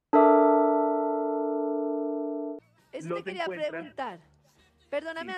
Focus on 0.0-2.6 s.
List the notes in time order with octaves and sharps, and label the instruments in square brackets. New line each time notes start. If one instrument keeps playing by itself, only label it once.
[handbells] D4 A4 A#4 E5 D6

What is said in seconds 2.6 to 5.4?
Eso Los te quería encuentran- preguntar. Perdóname, Sí.